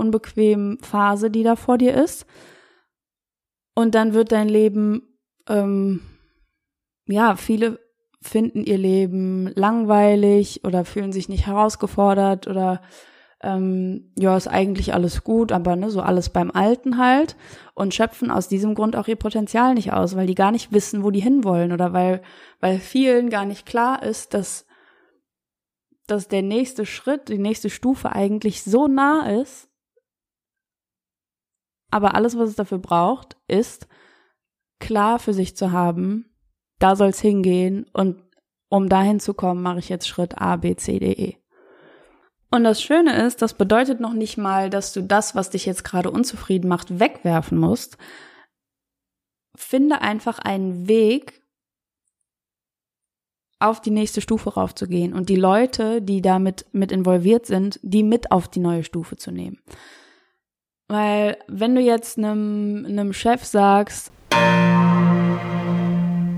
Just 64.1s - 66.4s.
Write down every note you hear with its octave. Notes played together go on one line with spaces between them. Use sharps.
A#2 F3